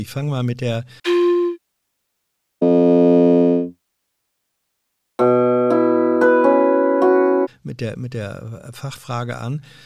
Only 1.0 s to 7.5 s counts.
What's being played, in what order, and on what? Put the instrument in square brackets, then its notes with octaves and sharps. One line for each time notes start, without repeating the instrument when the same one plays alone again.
[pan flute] F4
[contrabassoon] F2
[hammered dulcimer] B2
E4
B4
C#4
F#4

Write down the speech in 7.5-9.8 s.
mit, der, mit der Fachfrage an.